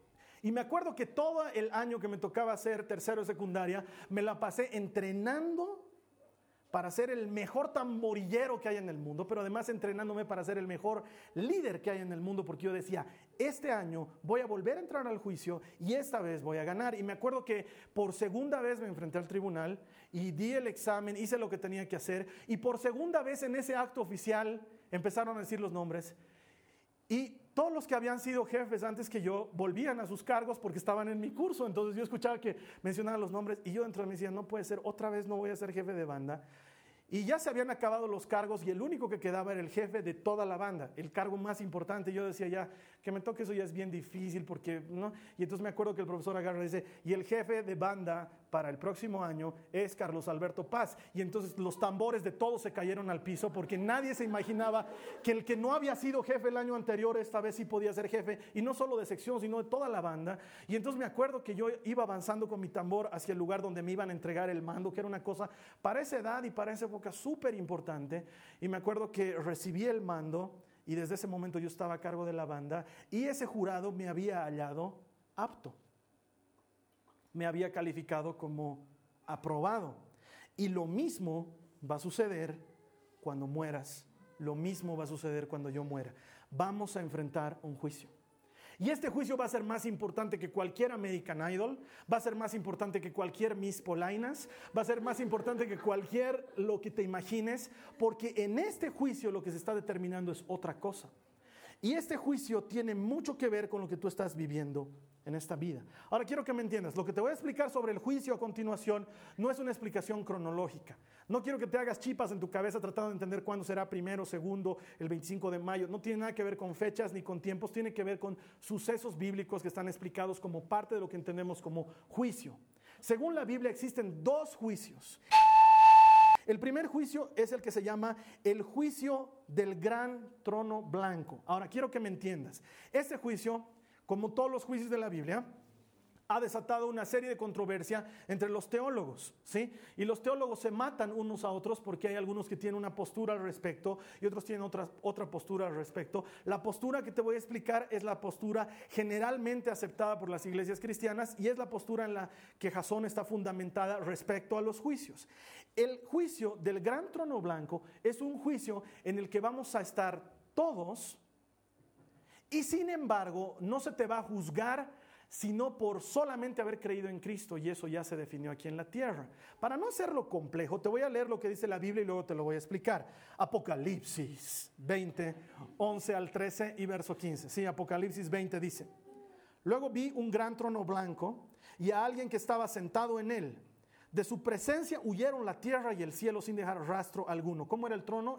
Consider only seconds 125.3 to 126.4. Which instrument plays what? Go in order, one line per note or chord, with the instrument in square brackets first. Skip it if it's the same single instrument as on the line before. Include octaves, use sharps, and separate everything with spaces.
[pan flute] A5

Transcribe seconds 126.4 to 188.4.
El primer juicio es el que se llama el juicio del gran trono blanco. Ahora quiero que me entiendas. Este juicio, como todos los juicios de la Biblia, ha desatado una serie de controversia entre los teólogos, ¿sí? Y los teólogos se matan unos a otros porque hay algunos que tienen una postura al respecto y otros tienen otra, otra postura al respecto. La postura que te voy a explicar es la postura generalmente aceptada por las iglesias cristianas y es la postura en la que Jasón está fundamentada respecto a los juicios. El juicio del gran trono blanco es un juicio en el que vamos a estar todos y sin embargo no se te va a juzgar sino por solamente haber creído en Cristo y eso ya se definió aquí en la tierra. Para no hacerlo complejo, te voy a leer lo que dice la Biblia y luego te lo voy a explicar. Apocalipsis 20, 11 al 13 y verso 15. Sí, Apocalipsis 20 dice, luego vi un gran trono blanco y a alguien que estaba sentado en él. De su presencia huyeron la tierra y el cielo sin dejar rastro alguno. ¿Cómo era el trono?